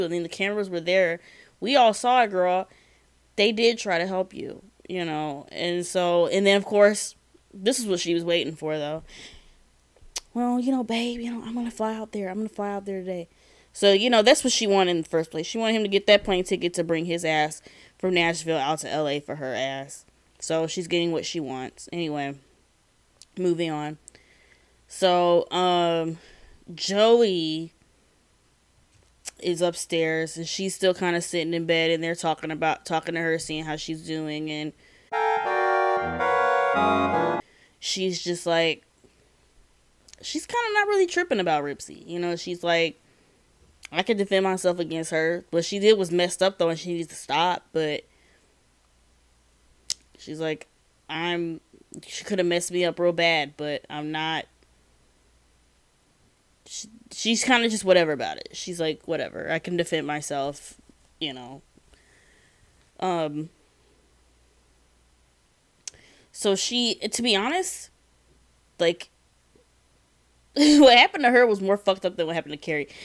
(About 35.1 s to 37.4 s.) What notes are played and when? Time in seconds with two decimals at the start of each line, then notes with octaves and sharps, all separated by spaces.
35.13 A4 F5 G5 G#5 A#5
35.45 F#4 A#4 D5 F5 G5
36.01 E2
36.19 A#4 B4 C#5 F5 F#5
36.75 F#2 G#3 C#4 F5 D#6
37.13 A#2 E3 A#3 D4 B4 G#5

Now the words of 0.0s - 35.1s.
I mean, the cameras were there. We all saw it, girl. They did try to help you, you know. And so, and then of course, this is what she was waiting for, though well, you know, babe, you know, I'm gonna fly out there. I'm gonna fly out there today. So, you know, that's what she wanted in the first place. She wanted him to get that plane ticket to bring his ass from Nashville out to LA for her ass. So she's getting what she wants. Anyway, moving on. So, um, Joey is upstairs and she's still kind of sitting in bed and they're talking about talking to her seeing how she's doing and